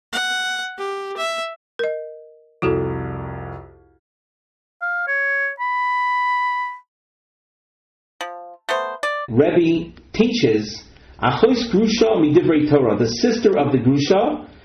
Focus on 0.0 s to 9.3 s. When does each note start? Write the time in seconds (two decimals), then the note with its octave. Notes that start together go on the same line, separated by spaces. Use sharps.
0.13 F#5
0.78 G4
1.17 E5
1.79 A#4 D#5
2.62 C2 F2 E4 F#4 A4
4.81 F5
5.07 C#5
5.60 B5
8.21 F3
8.69 A3 B3 C5
9.03 D5